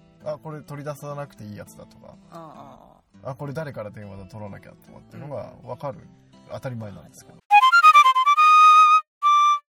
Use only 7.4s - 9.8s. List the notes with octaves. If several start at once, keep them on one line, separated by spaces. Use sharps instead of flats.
G#5
C6
F6
D#6
D6
C6
C6
D6
D#6
D6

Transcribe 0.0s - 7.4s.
あこれ取り出さなくていいやつだとかああ。これ誰から電話だ取らなきゃとかっていうのが分かる、当たり前あなんですけど。